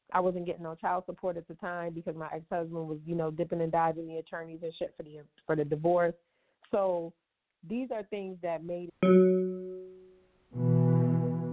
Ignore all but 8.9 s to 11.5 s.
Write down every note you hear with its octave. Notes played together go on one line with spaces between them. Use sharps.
F#3
B2 E3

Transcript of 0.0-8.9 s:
I wasn't getting no child support at the time because my ex husband was, you know, dipping and diving the attorneys and shit for the for the divorce. So these are things that made